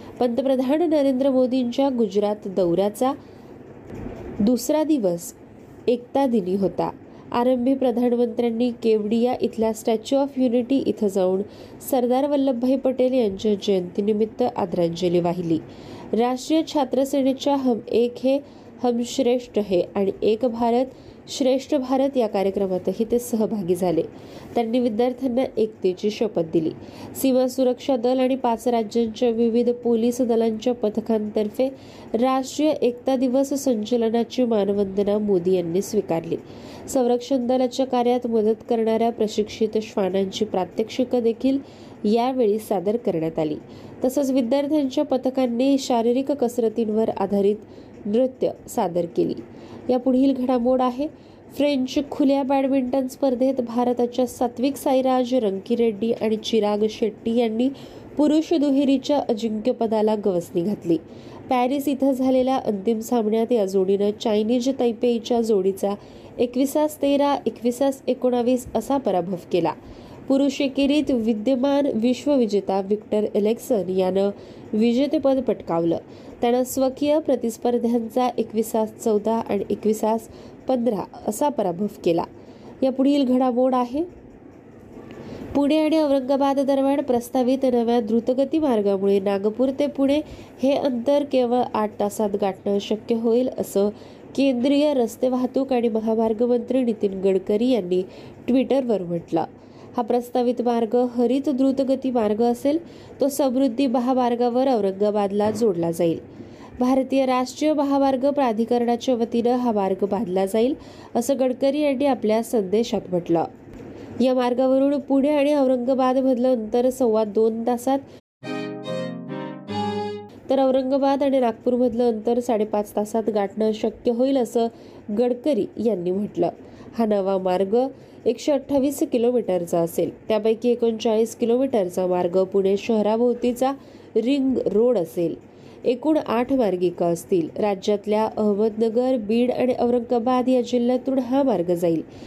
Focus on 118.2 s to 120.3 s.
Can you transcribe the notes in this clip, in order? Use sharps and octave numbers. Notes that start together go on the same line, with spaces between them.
C3 F3 G#3 C4 D#4 D#5 G5
C3 F3 A#3 C5 D#5
D3 G3 C4 D#4
G#2 G3 D4 G#4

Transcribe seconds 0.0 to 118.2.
पंतप्रधान नरेंद्र मोदींच्या गुजरात दौऱ्याचा दुसरा दिवस एकता दिनी होता. आरंभी प्रधानमंत्र्यांनी केवडिया इथल्या स्टॅच्यू ऑफ युनिटी इथं जाऊन सरदार वल्लभभाई पटेल यांच्या जयंतीनिमित्त आदरांजली वाहिली. राष्ट्रीय छात्र सेनेच्या हम एक हे हम श्रेष्ठ हे आणि एक भारत श्रेष्ठ भारत या कार्यक्रमातही ते सहभागी झाले. त्यांनी विद्यार्थ्यांना एकतेची शपथ दिली. सीमा सुरक्षा दल आणि पाच राज्यांच्या विविध पोलीस दलांच्या पथकांतर्फे राष्ट्रीय एकता दिवस संचलनाची मानवंदना मोदी यांनी स्वीकारली. संरक्षण दलाच्या कार्यात मदत करणाऱ्या प्रशिक्षित श्वानांची प्रात्यक्षिकं देखील यावेळी सादर करण्यात आली. तसंच विद्यार्थ्यांच्या पथकांनी शारीरिक कसरतींवर आधारित नृत्य सादर केली. या पुढील घडामोड आहे. फ्रेंच खुल्या बॅडमिंटन स्पर्धेत भारताच्या सात्विक साईराज रंकीरेड्डी आणि चिराग शेट्टी यांनी पुरुष दुहेरीच्या अजिंक्यपदाला गवसणी घातली. पॅरिस इथं झालेल्या अंतिम सामन्यात या जोडीनं चायनीज तैपेईच्या जोडीचा एकविसास तेरा एकविसास एकोणावीस असा पराभव केला. पुरुष एकेरीत विद्यमान विश्वविजेता विक्टर एलेक्सन यानं विजेतेपद पटकावलं. त्यानं स्वकीय प्रतिस्पर्ध्यांचा एकविसास चौदा आणि एकविसास पंधरा असा पराभव केला. या पुढील घडामोड आहे. पुणे आणि औरंगाबाद दरम्यान प्रस्तावित नव्या द्रुतगती मार्गामुळे नागपूर ते पुणे हे अंतर केवळ आठ तासात गाठणं शक्य होईल असं केंद्रीय रस्ते वाहतूक आणि महामार्ग मंत्री नितीन गडकरी यांनी ट्विटरवर म्हटलं. हा प्रस्तावित मार्ग हरित द्रुतगती मार्ग असेल तो समृद्धी महामार्गावर औरंगाबादला जोडला जाईल. भारतीय राष्ट्रीय महामार्ग प्राधिकरणाच्या वतीनं हा मार्ग बांधला जाईल असं गडकरी यांनी आपल्या संदेशात म्हटलं. या मार्गावरून पुणे आणि औरंगाबादमधलं अंतर सव्वा दोन तासात